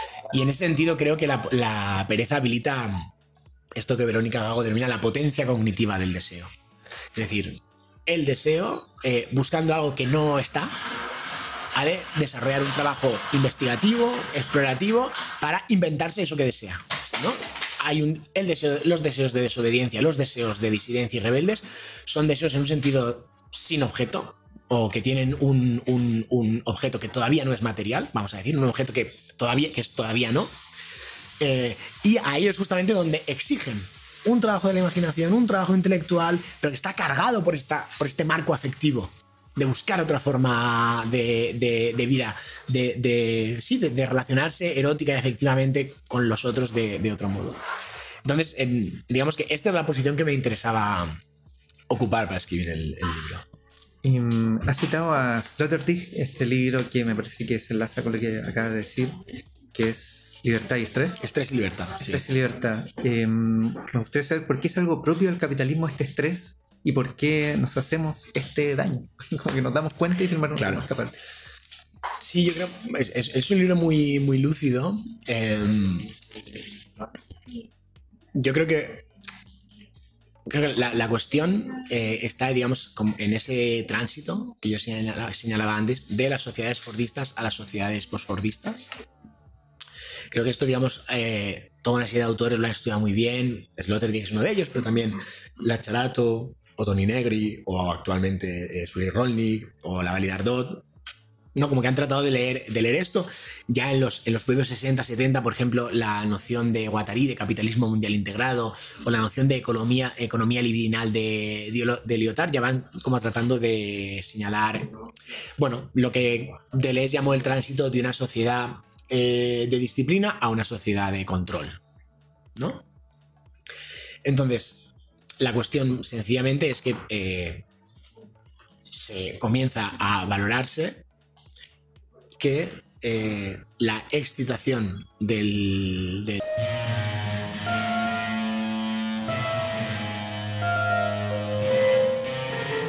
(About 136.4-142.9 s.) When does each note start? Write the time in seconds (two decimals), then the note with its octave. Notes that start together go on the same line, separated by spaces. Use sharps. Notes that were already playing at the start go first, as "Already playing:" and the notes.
Already playing: D#5
136.58 A#2
136.86 G#2
137.26 G#2
137.52 G#2
137.66 A2 F5
138.07 A2
139.28 B2 E5
139.55 A#2
139.74 A2
139.82 G#2
140.62 F5
140.76 E5
140.90 D#5
141.30 C5
141.61 B2
141.70 A#2 B4
142.24 C3
142.51 C#3 A#4
142.64 D3
142.70 A4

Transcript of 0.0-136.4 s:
Y en ese sentido creo que la, pereza habilita esto que Verónica Gago denomina la potencia cognitiva del deseo. Es decir, el deseo, eh, buscando algo que no está, ha de desarrollar un trabajo investigativo, explorativo, para inventarse eso que desea. ¿no? Hay un, el deseo, los deseos de desobediencia, los deseos de disidencia y rebeldes son deseos en un sentido sin objeto, o que tienen un, un, objeto que todavía no es material, vamos a decir, un objeto que todavía, que es todavía no. Eh, y ahí es justamente donde exigen un trabajo de la imaginación, un trabajo intelectual, pero que está cargado por, esta, por este marco afectivo de buscar otra forma de, de, vida, de, sí, de, relacionarse erótica y efectivamente con los otros de, otro modo. Entonces, digamos que esta es la posición que me interesaba ocupar para escribir el, libro. Y, mm, has citado a Sloterdijk, este libro que me parece que se enlaza con lo que acabas de decir, que es Libertad y estrés. Estrés y libertad. Estrés y libertad. Em, me gustaría saber por qué es algo propio del capitalismo este estrés y por qué nos hacemos este daño. Como que nos damos cuenta y sin embargo claro. no Sí, yo creo. Es, es, un libro muy, muy lúcido. Em, yo creo que. Creo que la, cuestión eh, está, digamos, en ese tránsito que yo señalaba, señalaba antes de las sociedades fordistas a las sociedades postfordistas. Creo que esto, digamos, eh, toda una serie de autores lo han estudiado muy bien. Sloterdijk es uno de ellos, pero también Lacharato, o Tony Negri, o actualmente eh, Suri Rolnik, o la Validardot. No, como que han tratado de leer, de leer esto. Ya en los, en los 60, 70, por ejemplo, la noción de Guattari, de capitalismo mundial integrado, o la noción de economía, economía libidinal de, de Lyotard, ya van como tratando de señalar, bueno, lo que Deleuze llamó el tránsito de una sociedad eh, de disciplina a una sociedad de control. ¿No? Entonces, la cuestión sencillamente es que eh, se comienza a valorarse que eh, la excitación del,